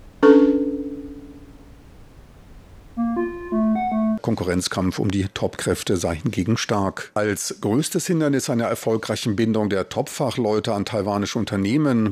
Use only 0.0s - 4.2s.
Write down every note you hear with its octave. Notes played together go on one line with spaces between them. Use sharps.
C#4 D4 A4 B4 C#6
A#3
F4
A3
F#5
A3